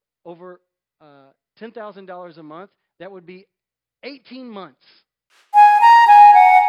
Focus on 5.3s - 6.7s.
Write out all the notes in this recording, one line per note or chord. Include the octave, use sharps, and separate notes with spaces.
G#5
A#5
G#5
F#5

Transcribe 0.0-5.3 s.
over uh, $10,000 a month, that would be 18 months,